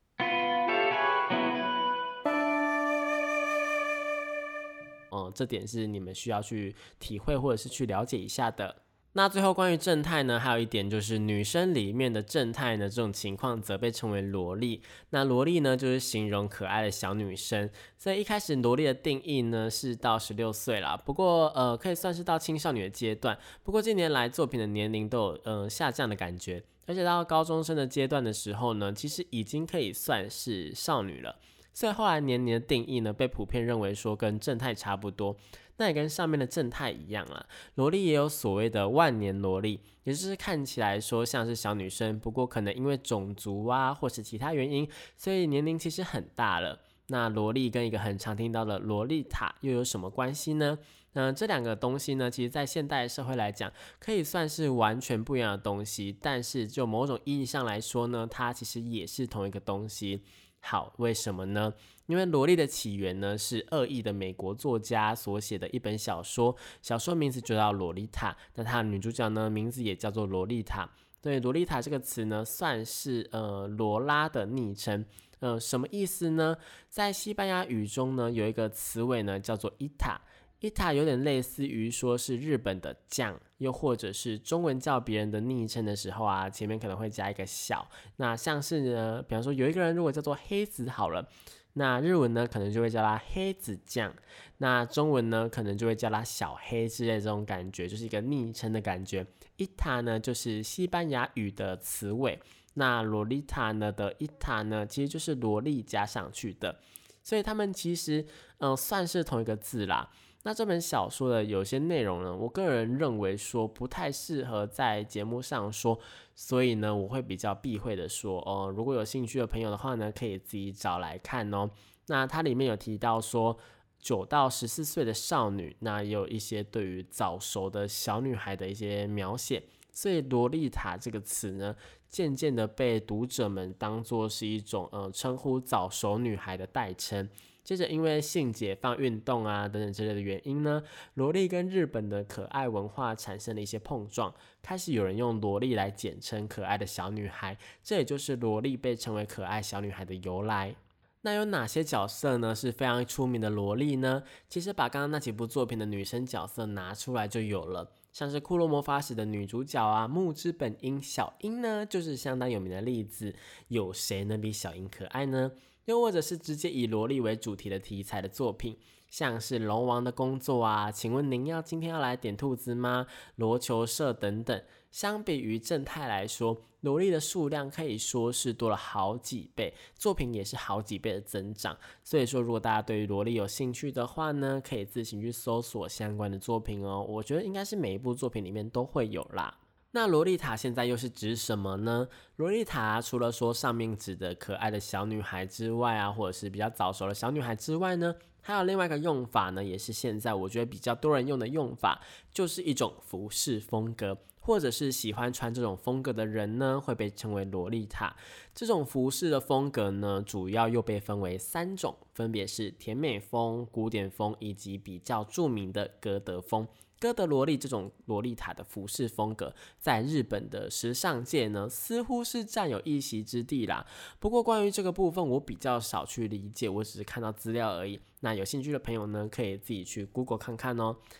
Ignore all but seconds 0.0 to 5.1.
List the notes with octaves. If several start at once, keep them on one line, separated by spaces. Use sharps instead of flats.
B3 F4 B4
G4 A4 C#5 E5 F5
G4 G#4 B4 C#5 G#5
F#3 B3 E4
B4
D4 D5 E5 A5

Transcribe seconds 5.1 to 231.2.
嗯，这点是你们需要去体会或者是去了解一下的。那最后关于正太呢，还有一点就是女生里面的正太呢，这种情况则被称为萝莉。那萝莉呢，就是形容可爱的小女生。所以一开始萝莉的定义呢是到十六岁啦，不过呃可以算是到青少年的阶段。不过近年来作品的年龄都有呃下降的感觉，而且到高中生的阶段的时候呢，其实已经可以算是少女了。所以后来年龄的定义呢，被普遍认为说跟正太差不多，那也跟上面的正太一样啊。萝莉也有所谓的万年萝莉，也就是看起来说像是小女生，不过可能因为种族啊或是其他原因，所以年龄其实很大了。那萝莉跟一个很常听到的萝莉塔又有什么关系呢？那这两个东西呢，其实在现代社会来讲，可以算是完全不一样的东西，但是就某种意义上来说呢，它其实也是同一个东西。好，为什么呢？因为萝莉的起源呢是恶意的美国作家所写的一本小说，小说名字就叫《萝莉塔》，那它的女主角呢名字也叫做萝莉塔。对，萝莉塔这个词呢算是呃罗拉的昵称，呃，什么意思呢？在西班牙语中呢有一个词尾呢叫做伊塔。伊塔有点类似于说是日本的酱，又或者是中文叫别人的昵称的时候啊，前面可能会加一个小。那像是呢，比方说有一个人如果叫做黑子好了，那日文呢可能就会叫他黑子酱，那中文呢可能就会叫他小黑之类这种感觉，就是一个昵称的感觉。伊塔呢就是西班牙语的词尾，那洛丽塔呢的伊塔呢其实就是萝莉加上去的，所以他们其实嗯算是同一个字啦。那这本小说的有些内容呢，我个人认为说不太适合在节目上说，所以呢，我会比较避讳的说哦。如果有兴趣的朋友的话呢，可以自己找来看哦。那它里面有提到说九到十四岁的少女，那也有一些对于早熟的小女孩的一些描写，所以洛丽塔这个词呢，渐渐的被读者们当作是一种呃称呼早熟女孩的代称。接着，因为性解放运动啊等等之类的原因呢，萝莉跟日本的可爱文化产生了一些碰撞，开始有人用萝莉来简称可爱的小女孩，这也就是萝莉被称为可爱小女孩的由来。那有哪些角色呢是非常出名的萝莉呢？其实把刚刚那几部作品的女生角色拿出来就有了，像是《库洛魔法使》的女主角啊，木之本樱小樱呢，就是相当有名的例子。有谁能比小樱可爱呢？又或者是直接以萝莉为主题的题材的作品，像是龙王的工作啊，请问您要今天要来点兔子吗？罗球社等等，相比于正太来说，萝莉的数量可以说是多了好几倍，作品也是好几倍的增长。所以说，如果大家对于萝莉有兴趣的话呢，可以自行去搜索相关的作品哦。我觉得应该是每一部作品里面都会有啦。那洛丽塔现在又是指什么呢？洛丽塔除了说上面指的可爱的小女孩之外啊，或者是比较早熟的小女孩之外呢，还有另外一个用法呢，也是现在我觉得比较多人用的用法，就是一种服饰风格，或者是喜欢穿这种风格的人呢，会被称为洛丽塔。这种服饰的风格呢，主要又被分为三种，分别是甜美风、古典风以及比较著名的歌德风。哥德萝莉这种萝莉塔的服饰风格，在日本的时尚界呢，似乎是占有一席之地啦。不过关于这个部分，我比较少去理解，我只是看到资料而已。那有兴趣的朋友呢，可以自己去 Google 看看哦。